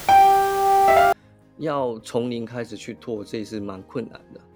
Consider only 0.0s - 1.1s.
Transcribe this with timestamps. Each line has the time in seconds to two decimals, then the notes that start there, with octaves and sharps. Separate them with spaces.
0.09 G4 G5
0.88 E5
0.96 F5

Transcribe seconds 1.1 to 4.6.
要从零开始去拓，这也是蛮困难的。